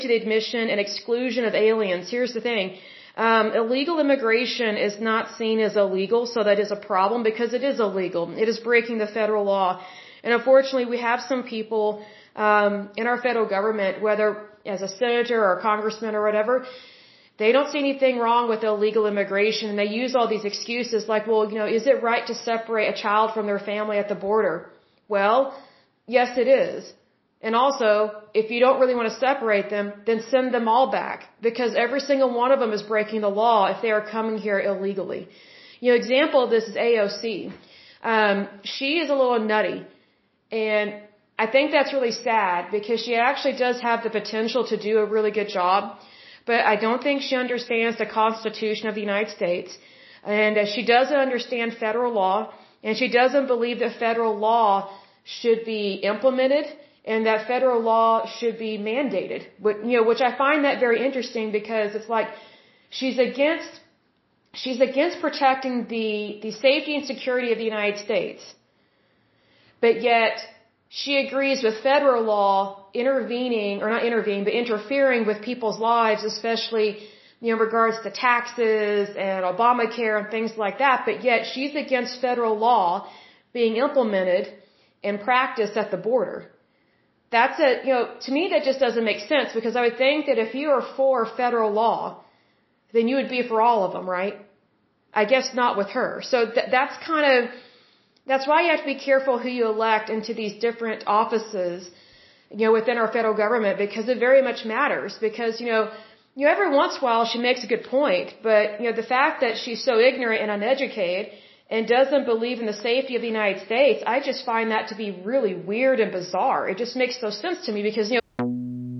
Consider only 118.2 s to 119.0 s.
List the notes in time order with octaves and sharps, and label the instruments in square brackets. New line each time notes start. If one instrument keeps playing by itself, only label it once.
[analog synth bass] B2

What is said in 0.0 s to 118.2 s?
to the admission and exclusion of aliens. Here's the thing. Um, illegal immigration is not seen as illegal, so that is a problem because it is illegal. It is breaking the federal law. And unfortunately, we have some people um, in our federal government, whether as a senator or a congressman or whatever, they don't see anything wrong with illegal immigration and they use all these excuses like, well, you know, is it right to separate a child from their family at the border? Well, yes it is. And also, if you don't really want to separate them, then send them all back because every single one of them is breaking the law if they are coming here illegally. You know, example of this is AOC. Um, she is a little nutty and I think that's really sad because she actually does have the potential to do a really good job but I don't think she understands the Constitution of the United States. And she doesn't understand federal law, and she doesn't believe that federal law should be implemented and that federal law should be mandated. But, you know, which I find that very interesting because it's like she's against she's against protecting the the safety and security of the United States. But yet she agrees with federal law intervening, or not intervening, but interfering with people's lives, especially you know, in regards to taxes and Obamacare and things like that, but yet she's against federal law being implemented and practiced at the border. That's a, you know, to me that just doesn't make sense because I would think that if you are for federal law, then you would be for all of them, right? I guess not with her. So th- that's kind of, that's why you have to be careful who you elect into these different offices, you know, within our federal government because it very much matters. Because, you know, you know, every once in a while she makes a good point, but, you know, the fact that she's so ignorant and uneducated and doesn't believe in the safety of the United States, I just find that to be really weird and bizarre. It just makes no sense to me because, you